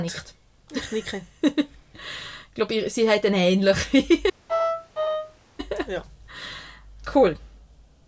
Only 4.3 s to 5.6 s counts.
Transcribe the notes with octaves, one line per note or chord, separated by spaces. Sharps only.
E5
D#5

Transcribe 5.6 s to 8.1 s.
Ja. cool.